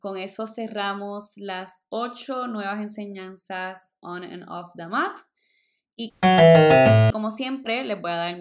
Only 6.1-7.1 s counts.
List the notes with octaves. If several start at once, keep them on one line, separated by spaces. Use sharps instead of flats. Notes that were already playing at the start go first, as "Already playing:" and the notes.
F#3
E3
D#3
C3
A2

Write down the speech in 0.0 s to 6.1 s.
con eso cerramos las ocho nuevas enseñanzas on and off the mat. Y